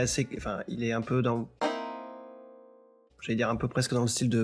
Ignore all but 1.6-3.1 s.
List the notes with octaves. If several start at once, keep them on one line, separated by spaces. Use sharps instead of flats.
A#3 C4 D#4 E4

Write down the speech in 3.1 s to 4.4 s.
j'allais dire un peu presque dans le style de